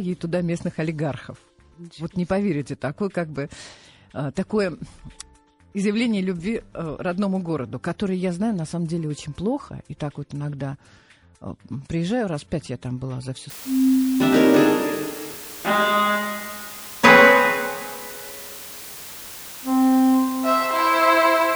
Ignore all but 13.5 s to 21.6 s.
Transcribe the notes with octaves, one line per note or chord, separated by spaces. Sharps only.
C4
G3 D4 E5
D#4 A#4 C#5
D4 D#4 G#4 A4
G#3
C4 G#4 B4 C#5
C4
C5 E5
E4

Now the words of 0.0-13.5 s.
ей туда местных олигархов. Вот не поверите, такой как бы э, такое изъявление любви э, родному городу, который я знаю на самом деле очень плохо, и так вот иногда э, приезжаю, раз пять я там была за всю